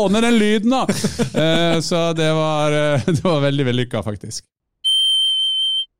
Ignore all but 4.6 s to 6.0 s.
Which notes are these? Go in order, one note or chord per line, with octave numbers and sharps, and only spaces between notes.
G7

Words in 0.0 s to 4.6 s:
ned den lyden', da! Eh, så det var, eh, det var veldig vellykka, faktisk.